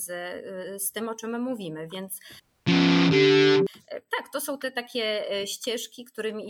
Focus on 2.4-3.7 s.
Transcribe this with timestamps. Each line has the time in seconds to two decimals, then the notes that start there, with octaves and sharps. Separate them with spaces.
2.67 F3 B3 C#4
3.11 D3 G4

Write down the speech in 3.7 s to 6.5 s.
tak, to są te takie ścieżki, którymi